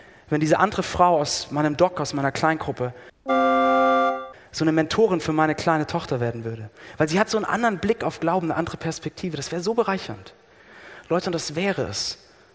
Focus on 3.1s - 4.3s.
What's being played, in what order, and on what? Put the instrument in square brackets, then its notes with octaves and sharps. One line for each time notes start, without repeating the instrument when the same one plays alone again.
[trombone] C4 [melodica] G4 F5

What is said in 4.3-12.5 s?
so eine Mentorin für meine kleine Tochter werden würde. Weil sie hat so einen anderen Blick auf Glauben, eine andere Perspektive. Das wäre so bereichernd. Leute, und das wäre es.